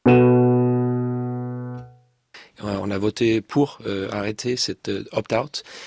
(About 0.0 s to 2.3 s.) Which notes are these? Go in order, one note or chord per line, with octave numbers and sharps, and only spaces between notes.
B2 A4 B4 F#5 D#7 E7